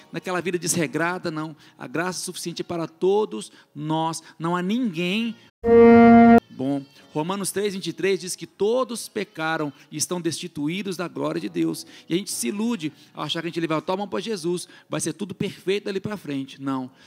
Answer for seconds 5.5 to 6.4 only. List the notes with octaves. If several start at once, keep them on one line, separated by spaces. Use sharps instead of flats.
A#3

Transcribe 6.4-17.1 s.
bom. Romanos 3, 23 diz que todos pecaram e estão destituídos da glória de Deus. E a gente se ilude ao achar que a gente levar a mão para Jesus, vai ser tudo perfeito dali para frente. Não.